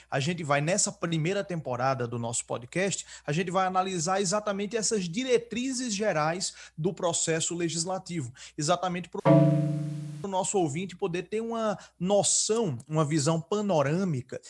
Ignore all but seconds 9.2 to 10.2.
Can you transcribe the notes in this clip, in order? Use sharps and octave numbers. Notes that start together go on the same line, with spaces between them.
D3 F3 D4 D#4 C#5 E5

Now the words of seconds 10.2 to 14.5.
o nosso ouvinte poder ter uma noção, uma visão panorâmica